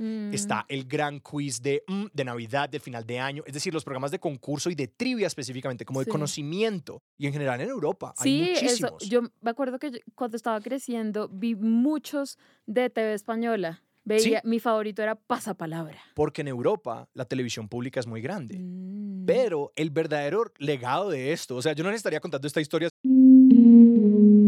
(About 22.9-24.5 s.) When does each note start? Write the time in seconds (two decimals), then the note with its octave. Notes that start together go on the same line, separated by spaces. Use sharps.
23.05 C4
23.51 A#3
23.97 G#3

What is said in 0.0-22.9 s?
Mm. Está el gran quiz de, mm, de Navidad, de final de año, es decir, los programas de concurso y de trivia específicamente, como de Sí. conocimiento. Y en general en Europa Sí, hay eso. muchísimos. Yo me acuerdo que cuando estaba creciendo vi muchos de TV española. Veía, Sí. mi favorito era Pasapalabra. Porque en Europa la televisión pública es muy grande. Mm. Pero el verdadero legado de esto, o sea, yo no les estaría contando esta historia